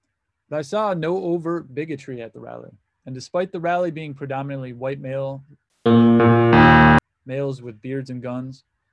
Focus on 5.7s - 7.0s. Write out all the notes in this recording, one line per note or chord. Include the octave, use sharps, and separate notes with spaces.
A#2 A#3
A#2
D#2